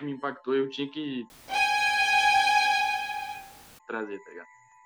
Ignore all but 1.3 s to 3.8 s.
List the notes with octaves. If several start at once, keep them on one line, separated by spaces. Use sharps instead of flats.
G5 G#5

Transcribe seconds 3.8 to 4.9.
trazer, tá ligado?